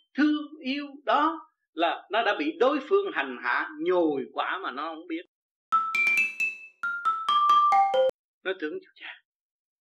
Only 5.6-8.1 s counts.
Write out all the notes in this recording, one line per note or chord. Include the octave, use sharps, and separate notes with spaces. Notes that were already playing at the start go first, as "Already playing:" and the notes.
E6
D7
D7
E7
E7
F6
E6
D6
D6
G5
C5